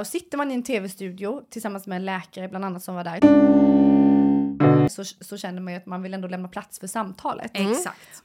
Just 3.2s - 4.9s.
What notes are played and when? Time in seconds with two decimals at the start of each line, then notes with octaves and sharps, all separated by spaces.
3.22 C#2 D4
4.60 B2 D3